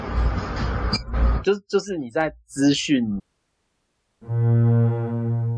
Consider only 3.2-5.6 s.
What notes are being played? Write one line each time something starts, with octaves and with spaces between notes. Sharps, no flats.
A#2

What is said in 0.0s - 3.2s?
就是就是你在资讯